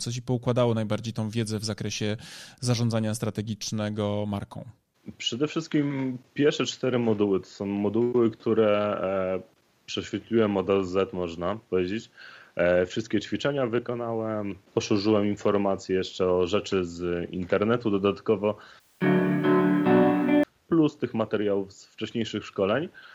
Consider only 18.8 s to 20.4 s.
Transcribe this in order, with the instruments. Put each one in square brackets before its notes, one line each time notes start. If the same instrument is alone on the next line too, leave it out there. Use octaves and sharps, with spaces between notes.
[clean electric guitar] D2 D3 F#3
D2 D3 F#3
B2 F#3 D4 F#4
D4